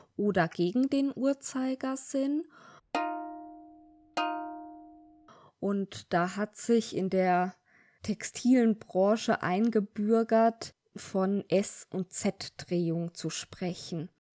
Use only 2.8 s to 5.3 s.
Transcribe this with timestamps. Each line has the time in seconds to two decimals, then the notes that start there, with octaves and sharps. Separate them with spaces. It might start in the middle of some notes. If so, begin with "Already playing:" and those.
2.95 D#4 F4
4.17 D#4 F4